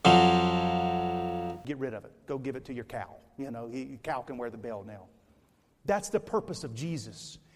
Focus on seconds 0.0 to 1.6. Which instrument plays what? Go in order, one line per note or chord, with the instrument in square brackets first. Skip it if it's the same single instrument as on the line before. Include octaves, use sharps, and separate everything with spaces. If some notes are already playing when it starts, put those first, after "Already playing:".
[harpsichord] F2 F3 F#3 C6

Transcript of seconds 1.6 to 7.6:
get rid of it. Go give it to your cow. You know, your cow can wear the bell now. That's the purpose of Jesus,